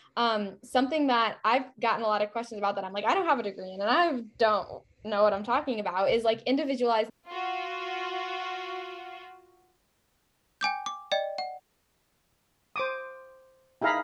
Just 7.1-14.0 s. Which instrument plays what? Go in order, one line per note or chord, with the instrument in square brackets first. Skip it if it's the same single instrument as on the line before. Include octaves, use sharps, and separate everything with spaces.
[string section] F4 F#4
[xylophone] G5 G#5 D6 G6
D6
D5 D#5 G5
F#5
[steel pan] C5 D6 D#6
D#4 E4 G#4 F5 A#5 B5